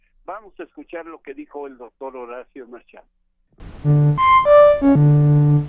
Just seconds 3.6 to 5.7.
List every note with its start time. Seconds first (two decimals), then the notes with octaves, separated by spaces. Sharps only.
3.84 D3
4.18 C6
4.45 D5
4.82 C#4
4.95 D3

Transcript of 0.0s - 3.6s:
Vamos a escuchar lo que dijo el doctor Horacio Marchán.